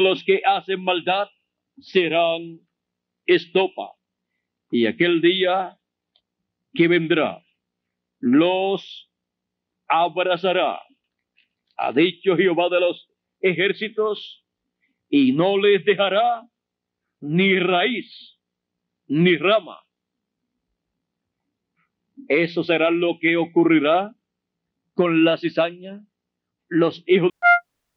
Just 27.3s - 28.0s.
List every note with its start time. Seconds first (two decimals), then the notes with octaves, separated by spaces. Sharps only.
27.44 F5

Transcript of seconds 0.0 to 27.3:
los que hacen maldad serán estopa. Y aquel día que vendrá, los abrazará, ha dicho Jehová de los ejércitos, y no les dejará ni raíz ni rama. Eso será lo que ocurrirá con la cizaña, los hijos